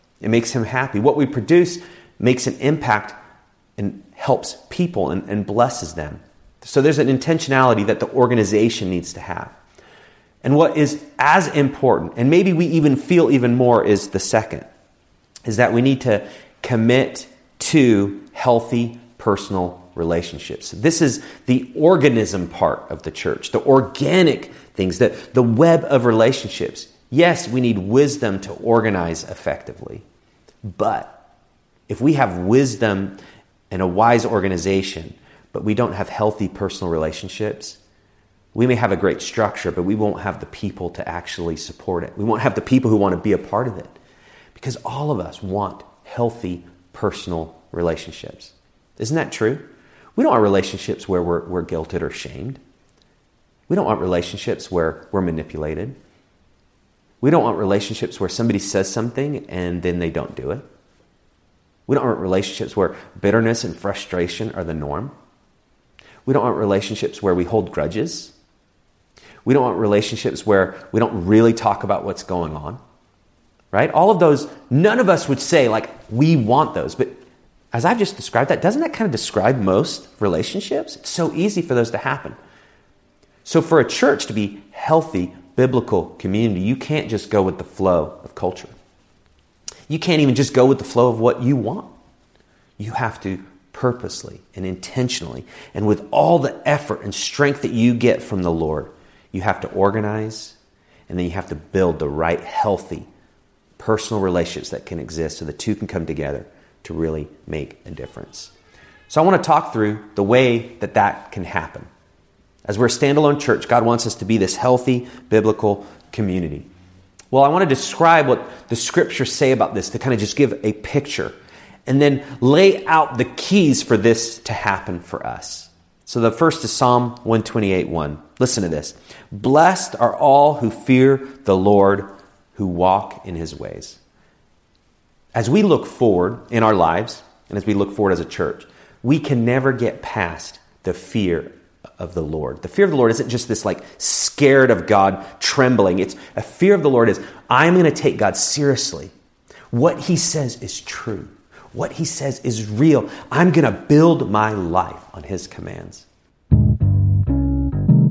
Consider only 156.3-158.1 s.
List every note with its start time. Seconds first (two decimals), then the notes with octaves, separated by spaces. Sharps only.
156.51 D2 G2 A#2 G#3
156.80 D1 G1 G2
157.27 C2 C#4
157.72 G1
157.88 C3 D#3 G3 A3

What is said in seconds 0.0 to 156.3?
It makes Him happy. What we produce makes an impact and helps people and, and blesses them. So there's an intentionality that the organization needs to have. And what is as important, and maybe we even feel even more, is the second, is that we need to commit to healthy personal relationships. This is the organism part of the church, the organic things, the, the web of relationships. Yes, we need wisdom to organize effectively. But if we have wisdom and a wise organization, but we don't have healthy personal relationships, we may have a great structure, but we won't have the people to actually support it. We won't have the people who want to be a part of it. Because all of us want healthy personal relationships. Isn't that true? We don't want relationships where we're, we're guilted or shamed. We don't want relationships where we're manipulated. We don't want relationships where somebody says something and then they don't do it. We don't want relationships where bitterness and frustration are the norm. We don't want relationships where we hold grudges. We don't want relationships where we don't really talk about what's going on. right? All of those, none of us would say, like, we want those. But as I've just described that, doesn't that kind of describe most relationships? It's so easy for those to happen. So, for a church to be healthy, biblical community, you can't just go with the flow of culture. You can't even just go with the flow of what you want. You have to purposely and intentionally, and with all the effort and strength that you get from the Lord, you have to organize and then you have to build the right, healthy, personal relationships that can exist so the two can come together to really make a difference. So, I want to talk through the way that that can happen. As we're a standalone church, God wants us to be this healthy, biblical community. Well, I want to describe what the scriptures say about this to kind of just give a picture and then lay out the keys for this to happen for us. So the first is Psalm 128 1. Listen to this. Blessed are all who fear the Lord, who walk in his ways. As we look forward in our lives, and as we look forward as a church, we can never get past the fear of the Lord. The fear of the Lord isn't just this like scared of God trembling. It's a fear of the Lord is I'm going to take God seriously. What he says is true. What he says is real. I'm going to build my life on his commands.